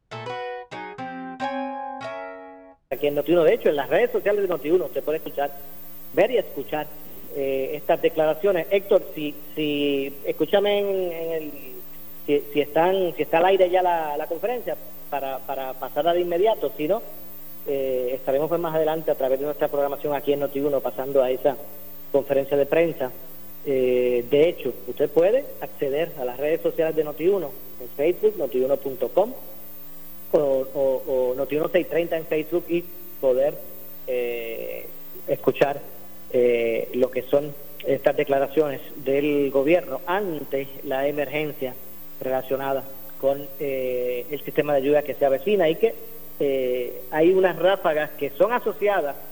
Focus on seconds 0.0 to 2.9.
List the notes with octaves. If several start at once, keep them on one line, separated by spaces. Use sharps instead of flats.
A#2 A3 A4
F#4 B4
F#3 D#4 G#4
F3 C4 G4
C4 C#5 G5 G#5
C#4 A#4 E5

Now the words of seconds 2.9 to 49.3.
aquí en Noti1. De hecho, en las redes sociales de Noti1 usted puede escuchar, ver y escuchar eh, estas declaraciones. Héctor, si, si escúchame en, el, si, están, si está al aire ya la, la conferencia, para, para pasarla de inmediato, si no, eh, estaremos más adelante a través de nuestra programación aquí en Noti1 pasando a esa conferencia de prensa. Eh, de hecho, usted puede acceder a las redes sociales de Noti1 en Facebook, notiuno.com o, o, o Noti1 630 en Facebook y poder eh, escuchar lo que son estas declaraciones del gobierno ante la emergencia relacionada con el sistema de ayuda que se avecina y que eh, hay unas ráfagas que son asociadas,